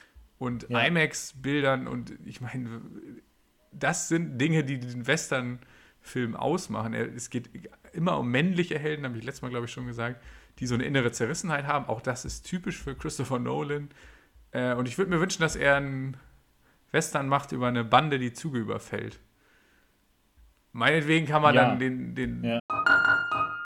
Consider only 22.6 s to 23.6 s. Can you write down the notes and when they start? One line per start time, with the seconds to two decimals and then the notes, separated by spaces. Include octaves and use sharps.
22.70 D#6
22.86 F6
23.05 F6
23.31 D#6